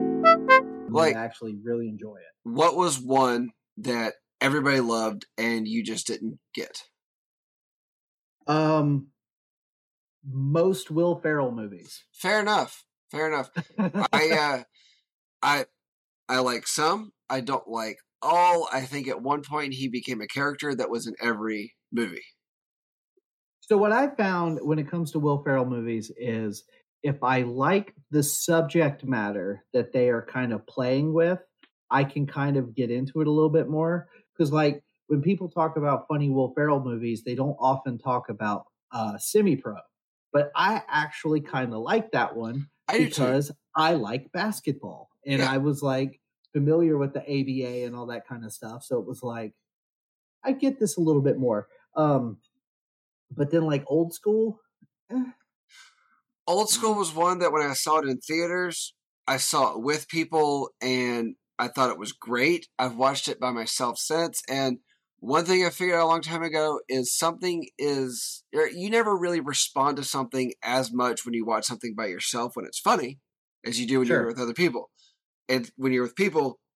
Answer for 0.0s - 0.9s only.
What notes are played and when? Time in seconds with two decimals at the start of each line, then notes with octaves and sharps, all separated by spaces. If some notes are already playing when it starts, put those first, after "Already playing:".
Already playing: E3 A3 C4 F#4
0.25 E5
0.49 C5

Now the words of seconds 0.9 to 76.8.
me Like- to actually really enjoy it. What was one that everybody loved and you just didn't get? Um most Will Ferrell movies. Fair enough. Fair enough. I uh I I like some. I don't like all. I think at one point he became a character that was in every movie. So what I found when it comes to Will Ferrell movies is if I like the subject matter that they are kind of playing with, I can kind of get into it a little bit more. Because like when people talk about funny Will Ferrell movies, they don't often talk about uh, semi pro. But I actually kind of like that one I because I like basketball and Yeah. I was like familiar with the ABA and all that kind of stuff. So it was like I get this a little bit more. Um, but then like old school, eh, Old School was one that when I saw it in theaters, I saw it with people and I thought it was great. I've watched it by myself since. And one thing I figured out a long time ago is something is, er, you never really respond to something as much when you watch something by yourself when it's funny as you do when Sure. you're with other people. And when you're with people,